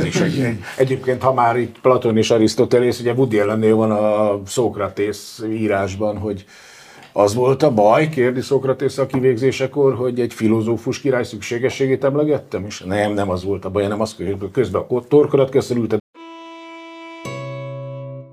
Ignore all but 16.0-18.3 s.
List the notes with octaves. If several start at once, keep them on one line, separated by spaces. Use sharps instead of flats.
E4
C3 C#5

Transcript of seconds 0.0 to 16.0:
is egy, egyébként, ha már itt Platon és Arisztotelész, ugye Woody ellennél van a Szókratész írásban, hogy az volt a baj, kérdi Szokratész a kivégzésekor, hogy egy filozófus király szükségességét emlegettem, és nem, nem az volt a baj, nem az, hogy közben a torkodat köszönülted,